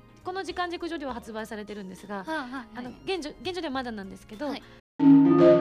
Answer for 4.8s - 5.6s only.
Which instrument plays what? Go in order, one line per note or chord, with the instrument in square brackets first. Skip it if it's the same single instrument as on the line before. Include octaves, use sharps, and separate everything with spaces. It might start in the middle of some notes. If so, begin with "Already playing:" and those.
[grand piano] D#3 [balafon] C#4
[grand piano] F3
[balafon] F4 C5 D#5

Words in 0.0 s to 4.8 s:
この時間軸上では発売されてるんですが、はいはいあの現状現状ではまだなんですけど、はい。